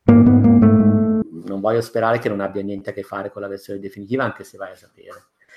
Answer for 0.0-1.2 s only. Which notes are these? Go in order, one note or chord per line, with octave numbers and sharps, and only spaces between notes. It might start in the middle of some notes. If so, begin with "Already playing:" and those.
G#2 A#3
G#2 B3
G#2 A#3
G#2 A3
G#2